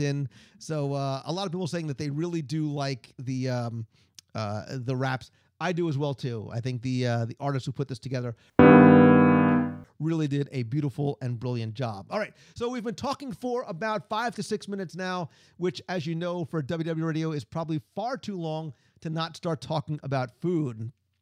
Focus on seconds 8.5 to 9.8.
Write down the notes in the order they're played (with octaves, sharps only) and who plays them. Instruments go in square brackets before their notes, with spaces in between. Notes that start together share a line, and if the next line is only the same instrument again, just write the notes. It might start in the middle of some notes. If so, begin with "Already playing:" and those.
[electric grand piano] G2 D#3 B3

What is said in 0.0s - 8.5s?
in. So uh, a lot of people saying that they really do like the um, uh, the wraps. I do as well too. I think the uh, the artists who put this together